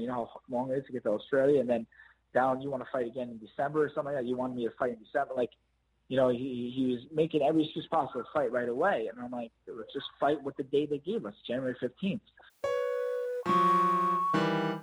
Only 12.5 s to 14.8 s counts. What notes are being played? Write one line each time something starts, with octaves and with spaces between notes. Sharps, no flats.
B4 C#5
F3 F#3 C#6
D#3 E3 G3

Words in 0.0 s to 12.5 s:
You know how long it is to get to Australia, and then down you want to fight again in December or something like that. You wanted me to fight in December, like. You know, he he was making every excuse possible to fight right away, and I'm like, let's just fight with the day they gave us, January 15th.